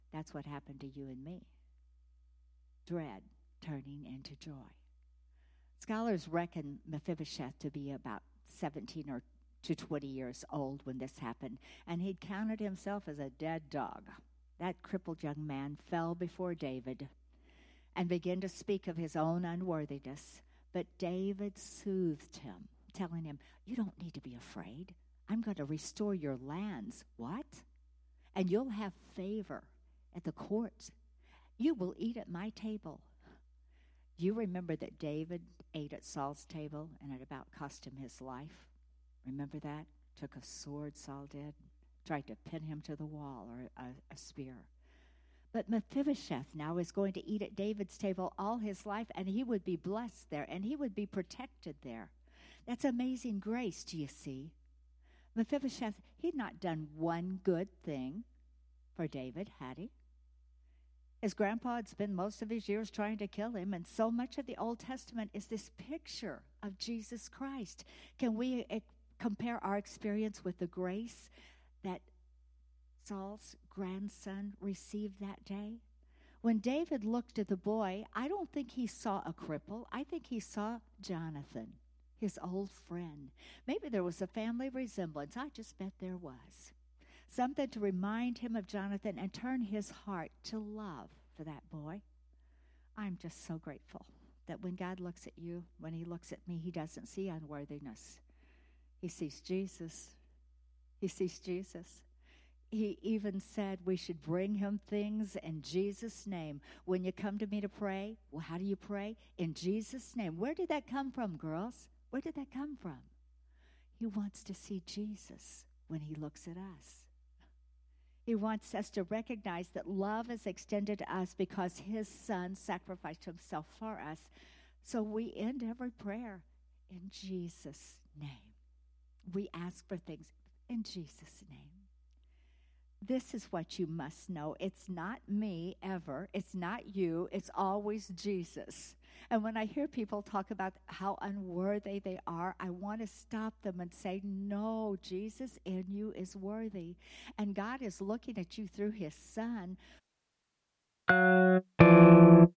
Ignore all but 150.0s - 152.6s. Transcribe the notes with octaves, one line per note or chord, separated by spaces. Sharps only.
F#3 F5 F#6
E3 F3 D5